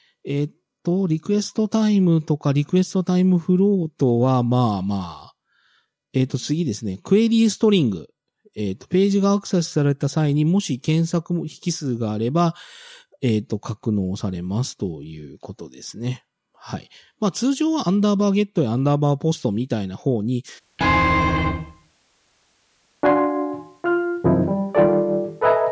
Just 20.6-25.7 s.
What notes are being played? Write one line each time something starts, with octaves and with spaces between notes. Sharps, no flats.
D1 F2 D#3 E3 C5 G#5
D4 F#4 F5 G#5 C6
F4 F6
F#2 C3 D#3 F3 D#4 E4
G3
D#3 G3 F4 G4 A4 D5
A4 B4 D#5 E5 G#5 A#5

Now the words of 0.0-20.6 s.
えっと、リクエストタイムとかリクエストタイムフロートは、まあまあ、えっ、ー、と、次ですね。クエリーストリング。えっ、ー、と、ページがアクセスされた際にもし検索も引数があれば、えっ、ー、と、格納されますということですね。はい。まあ通常はアンダーバーゲットやアンダーバーポストみたいな方に